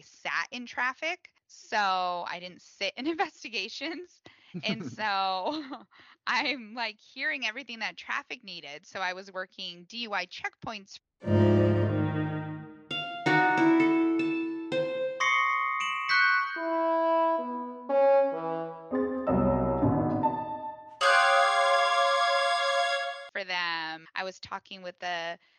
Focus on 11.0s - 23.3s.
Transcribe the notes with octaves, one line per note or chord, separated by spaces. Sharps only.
D2 G#2 F3 D#4 D5
D#3
F5
D#4 F#4 D5
E4
A4
A5
C5
C6 C#6 D#6 A#6 C7 C#7
D7 E7 F#7
C#6 F#6 G6 B6 C#7
E4
B3
C#4
E3
C4 G#4 C6 A6
C2 F#3 B3 C#5 D#5 E6
G#1 B2 D#3
D#5 A5
G#4 C#5 F5 G5 C6 D6 F#6 G#6